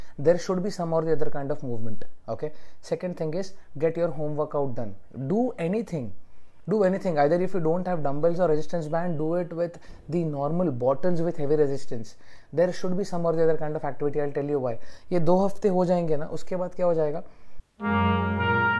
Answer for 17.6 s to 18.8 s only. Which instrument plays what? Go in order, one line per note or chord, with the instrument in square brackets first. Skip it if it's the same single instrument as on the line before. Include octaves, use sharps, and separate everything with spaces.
[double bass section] F#2 G#3 [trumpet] A#3
[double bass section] A#2 [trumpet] A#4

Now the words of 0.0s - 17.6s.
there should be some और the other kind of movement okay second thing is get your home workout done do any thing do anything. Either if you don't have dumbbells or resistance band, do it with the normal bottles with heavy resistance. There should be some or the other kind of activity. I'll tell you why. ये दो हफ़्ते हो जाएँगे ना, उसके बाद क्या हो जाएगा?